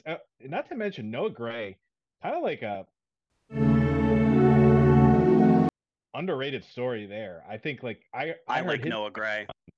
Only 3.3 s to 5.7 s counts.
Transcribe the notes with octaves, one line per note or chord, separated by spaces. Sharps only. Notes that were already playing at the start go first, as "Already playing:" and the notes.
D#2 C#3 A3 A4
F#4
F2 D#3 A3 F#4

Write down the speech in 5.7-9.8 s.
underrated story there. I think like I I, heard like his- Noah Gray.